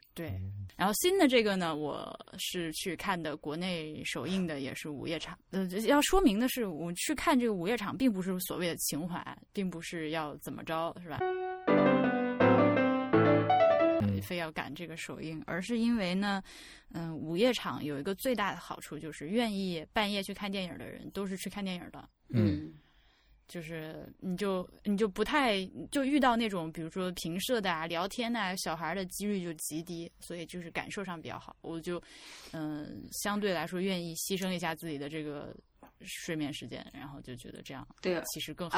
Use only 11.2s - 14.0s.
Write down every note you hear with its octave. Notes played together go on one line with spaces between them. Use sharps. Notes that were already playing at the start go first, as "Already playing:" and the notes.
Already playing: F#4 F#5
D3 G3 B3 D4 D5
D5
C4 C5
B3 B4
A2 F#3 B3 C4 C5
D4 D5
C4 C5
A2 E3 A3
D4 D5
F#5
E5
D5
E4 E5